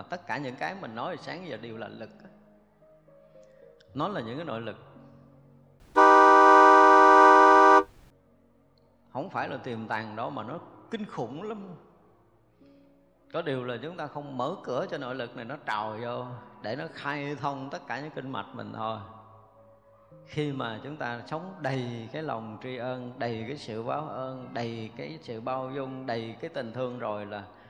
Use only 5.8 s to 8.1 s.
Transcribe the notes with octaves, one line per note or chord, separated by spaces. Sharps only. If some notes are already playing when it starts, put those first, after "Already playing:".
D#4 G4 B4